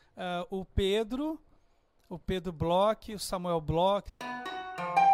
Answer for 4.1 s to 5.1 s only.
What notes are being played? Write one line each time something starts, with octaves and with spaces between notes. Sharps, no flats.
B3
F#4
F3
G5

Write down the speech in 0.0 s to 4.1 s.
ah, o Pedro, o Pedro Bloch, o Samuel Bloch.